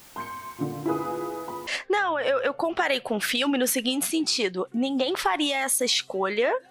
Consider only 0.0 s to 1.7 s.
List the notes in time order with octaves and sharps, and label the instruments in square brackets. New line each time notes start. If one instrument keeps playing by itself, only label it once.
[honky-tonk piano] C6 G6 C#7
A#2 D3
E4 F4 G#4 B4 D#6
B5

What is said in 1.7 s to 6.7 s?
Não, eu, eu comparei com o filme no seguinte sentido: ninguém faria essa escolha